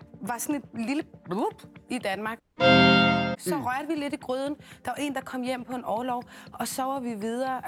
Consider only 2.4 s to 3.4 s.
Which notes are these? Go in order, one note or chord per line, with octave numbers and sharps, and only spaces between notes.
F2 C3 G#3 D#4 C5 F5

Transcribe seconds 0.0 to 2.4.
var sådan et lille blup i Danmark.